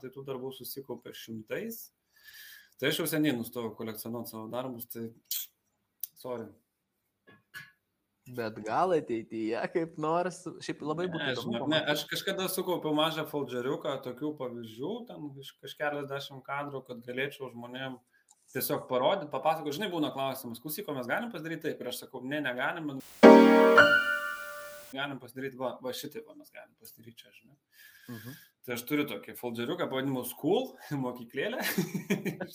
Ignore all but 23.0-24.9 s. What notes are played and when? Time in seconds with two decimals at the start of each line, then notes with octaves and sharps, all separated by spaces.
23.23 G3 A#3 C#4 D#4 G4
23.76 D5 F6 F#6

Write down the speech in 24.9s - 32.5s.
galim pasidaryti, va, va šitaip, va, mes galim pasidaryti čia, žinai. Mhm. Tai aš turiu tokį foldžeriuką, pavadinimu School, mokyklėlę,